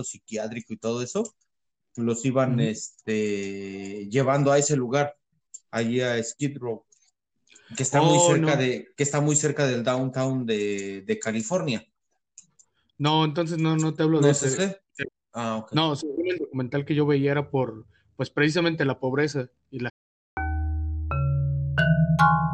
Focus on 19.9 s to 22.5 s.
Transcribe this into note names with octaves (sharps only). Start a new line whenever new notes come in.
D#2
C#3
D#3 E3 F#6
G#5 C6 C#6 F6 F#6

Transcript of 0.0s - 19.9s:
psiquiátrico y todo eso, los iban este, llevando a ese lugar, allí a Skid Row, que está muy Oh, cerca no. de, que está muy cerca del downtown de, de California. No, entonces no, no te hablo ¿No de es ese. ese? Ah. No, según el documental que yo veía era por, pues precisamente la pobreza y la